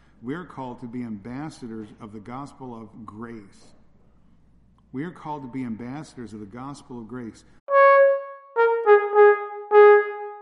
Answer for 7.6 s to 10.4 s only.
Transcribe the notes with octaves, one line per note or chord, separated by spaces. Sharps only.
C#5
A#4
G#4
G#4
G#4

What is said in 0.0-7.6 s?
We're called to be ambassadors of the gospel of grace. We are called to be ambassadors of the gospel of grace.